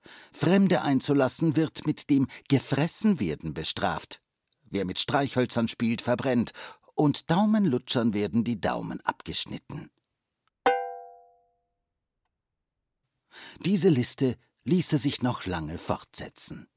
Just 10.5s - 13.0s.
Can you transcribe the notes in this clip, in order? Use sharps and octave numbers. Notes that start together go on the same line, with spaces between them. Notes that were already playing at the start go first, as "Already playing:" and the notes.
B4 F5 G5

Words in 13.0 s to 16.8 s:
Diese Liste ließe sich noch lange fortsetzen.